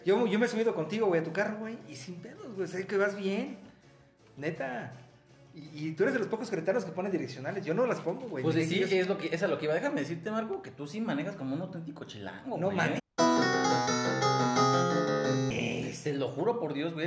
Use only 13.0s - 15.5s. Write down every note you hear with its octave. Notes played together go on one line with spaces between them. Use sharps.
B2 E4
C2
F#4
C2
G#4
B2
B2 A4
C2
C2 G#4
B2
C3 G#4
F3
D2
D2
C3